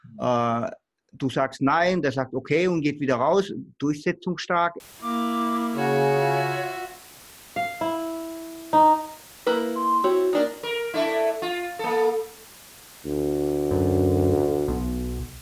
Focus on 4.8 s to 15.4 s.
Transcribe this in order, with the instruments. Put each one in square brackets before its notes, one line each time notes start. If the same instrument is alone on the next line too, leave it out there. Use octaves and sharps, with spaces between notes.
[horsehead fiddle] A#3 E4 [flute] D6
[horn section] C#3 [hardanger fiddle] F#4 [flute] C#5
[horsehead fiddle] F4 E5
[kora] F5
E4
D#4
[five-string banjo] A#3 E4 B4
[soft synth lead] C6
[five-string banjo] C4 E4 C#5 [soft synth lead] F#4
[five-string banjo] A#3 D4 D#4
[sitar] A#4
A3 D4 E4
F4
A#3 A4
[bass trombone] D2
[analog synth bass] F#2
B1